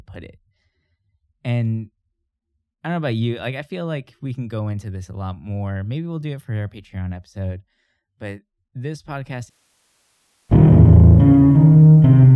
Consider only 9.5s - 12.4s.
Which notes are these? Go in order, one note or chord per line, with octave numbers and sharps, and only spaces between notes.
C2 A#2 D#3 G3
E2 A2
C#3
D#3
C3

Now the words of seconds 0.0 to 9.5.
put it. And I don't know about you, like I feel like we can go into this a lot more. Maybe we'll do it for our Patreon episode, but this podcast